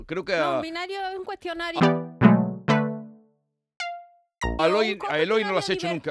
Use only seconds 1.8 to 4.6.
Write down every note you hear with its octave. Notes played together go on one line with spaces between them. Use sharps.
E3 B3 G4 D5
B2 D3 F#3 G#3 A3
D3 A3 B4 B6
F5
A#1 A#5 A#6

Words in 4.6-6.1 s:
A Eloy- un a Eloy no lo has hecho nunca.